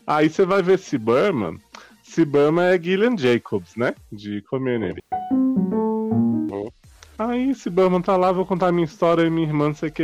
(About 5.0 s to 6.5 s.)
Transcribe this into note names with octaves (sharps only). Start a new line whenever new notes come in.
F#5
C4
F#3
A3
A#2
D#4